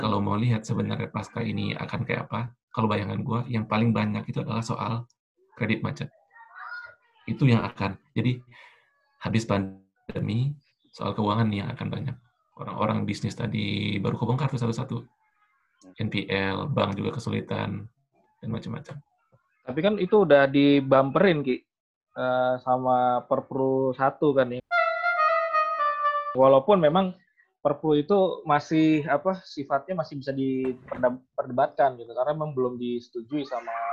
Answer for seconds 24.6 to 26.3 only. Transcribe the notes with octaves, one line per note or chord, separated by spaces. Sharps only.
F5
E5
F5
D#5
E5
D#5
D5
D5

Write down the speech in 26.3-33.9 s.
Walaupun memang Perpu itu masih apa sifatnya masih bisa diperdebatkan gitu karena memang belum disetujui sama